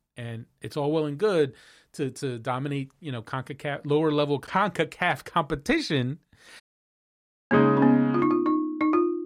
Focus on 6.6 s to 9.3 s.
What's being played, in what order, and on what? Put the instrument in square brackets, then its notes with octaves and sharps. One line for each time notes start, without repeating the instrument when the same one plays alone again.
[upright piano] C#3 G#3 D#4 [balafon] A#3
[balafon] C#4
B3
F4
D#4
F4
D#4
D#4
F4